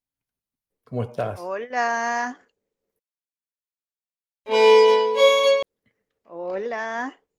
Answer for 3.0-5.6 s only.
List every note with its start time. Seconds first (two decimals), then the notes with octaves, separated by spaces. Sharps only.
4.48 A3 B4
5.15 C#5 C#6